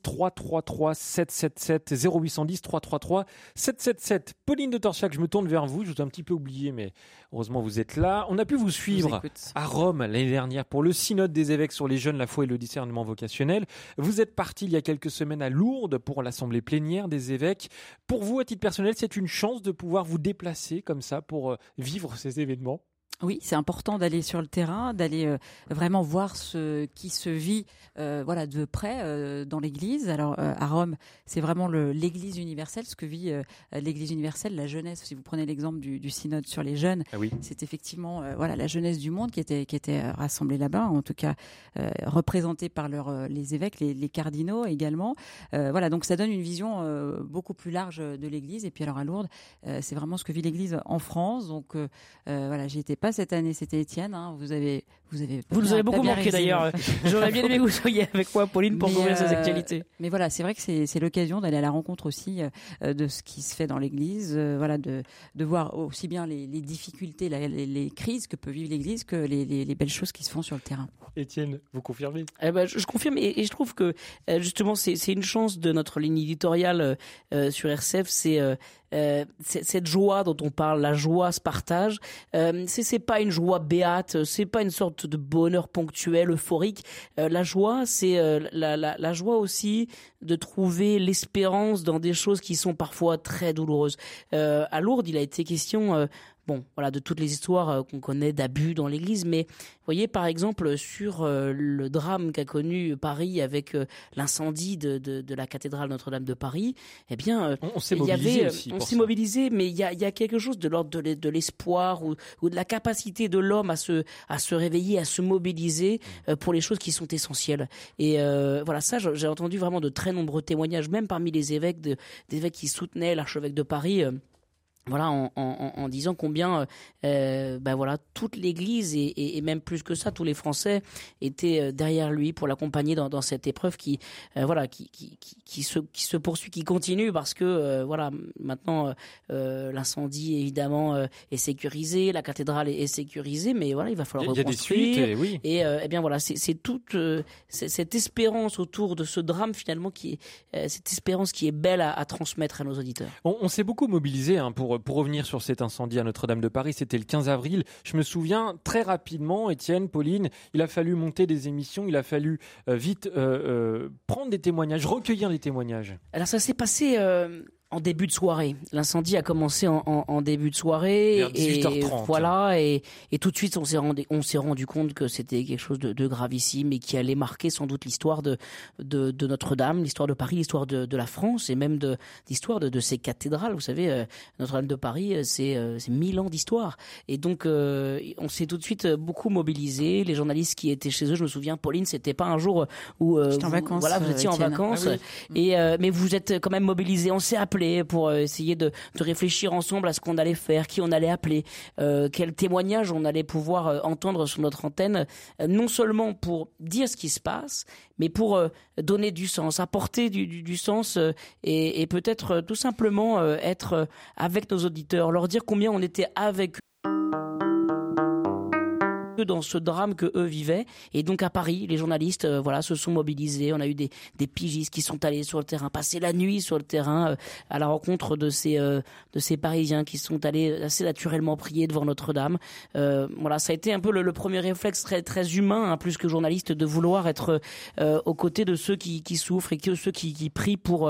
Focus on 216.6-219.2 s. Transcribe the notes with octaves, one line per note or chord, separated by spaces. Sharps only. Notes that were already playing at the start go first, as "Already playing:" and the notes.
G3 D#4
D#3
G3 E4
D#3
D#3
G2
D#4
G3